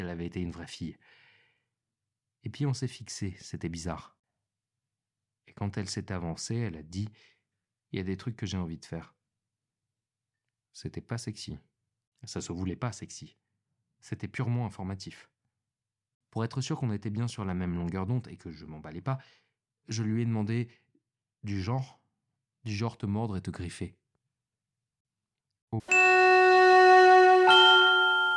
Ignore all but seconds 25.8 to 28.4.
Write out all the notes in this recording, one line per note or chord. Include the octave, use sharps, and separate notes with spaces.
F#4 E7
A5 F6 G7